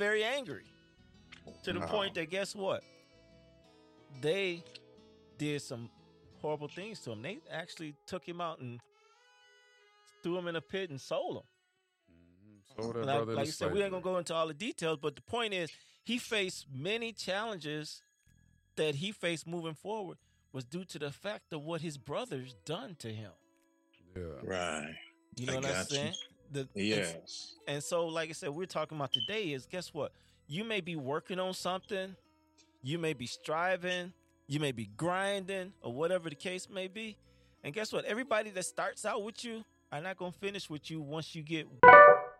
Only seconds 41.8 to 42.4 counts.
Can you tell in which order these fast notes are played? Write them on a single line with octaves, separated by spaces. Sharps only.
B4 F#5 D5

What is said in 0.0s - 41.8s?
very angry to the Wow. point that guess what? They did some horrible things to him. They actually took him out and threw him in a pit and sold him. Mhm. So like, brother like to I said, we ain't gonna go into all the details, but the point is, he faced many challenges that he faced moving forward was due to the fact of what his brothers done to him. Yeah. Right. You know I what I'm saying? The, Yes. And so, like I said, we're talking about today is guess what? You may be working on something, you may be striving, you may be grinding, or whatever the case may be. And guess what? Everybody that starts out with you are not going to finish with you once you get